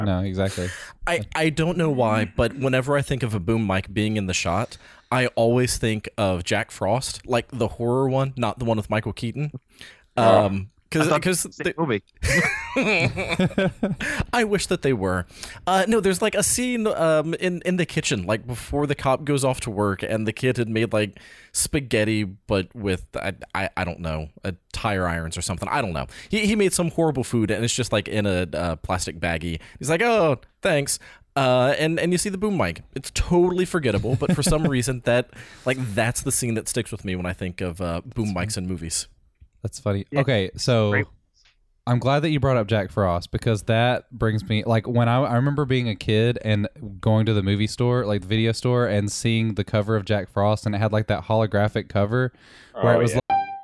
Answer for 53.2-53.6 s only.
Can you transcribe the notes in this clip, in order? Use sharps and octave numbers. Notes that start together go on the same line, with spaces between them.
G5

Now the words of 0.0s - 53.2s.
no, exactly. I, I don't know why, but whenever I think of a boom mic being in the shot, I always think of Jack Frost, like the horror one, not the one with Michael Keaton. Um, Because movie I wish that they were. Uh, no, there's like a scene um, in in the kitchen, like before the cop goes off to work, and the kid had made like spaghetti, but with I, I, I don't know, uh, tire irons or something. I don't know. He he made some horrible food, and it's just like in a uh, plastic baggie. He's like, oh, thanks. Uh, and and you see the boom mic. It's totally forgettable, but for some reason that like that's the scene that sticks with me when I think of uh, boom mics in movies. That's funny. Yeah. Okay, so Great. I'm glad that you brought up Jack Frost because that brings me like when I, I remember being a kid and going to the movie store, like the video store, and seeing the cover of Jack Frost, and it had like that holographic cover where Oh, it was yeah.